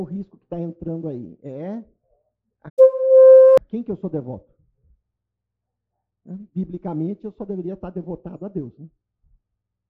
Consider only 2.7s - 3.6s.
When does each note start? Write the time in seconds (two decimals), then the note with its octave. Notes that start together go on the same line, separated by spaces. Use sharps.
2.79 C5
3.11 C5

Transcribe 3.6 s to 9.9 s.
quem que eu sou devoto? Biblicamente, eu só deveria estar devotado a Deus. Né?